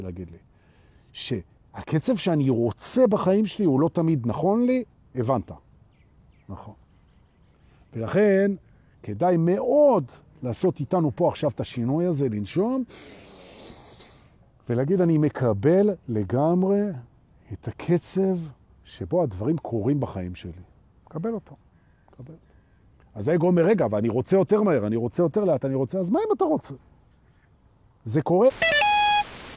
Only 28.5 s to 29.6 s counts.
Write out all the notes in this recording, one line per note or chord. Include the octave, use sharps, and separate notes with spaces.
E5
D5
G#5